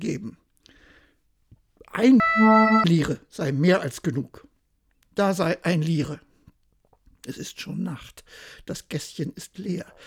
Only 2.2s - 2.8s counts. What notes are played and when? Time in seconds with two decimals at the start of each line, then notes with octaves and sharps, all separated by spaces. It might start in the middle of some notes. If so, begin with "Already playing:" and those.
Already playing: E5
2.36 A3
2.68 A3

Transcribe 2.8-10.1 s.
Lire sei mehr als genug. Da sei ein Lire. Es ist schon Nacht. Das Gässchen ist leer.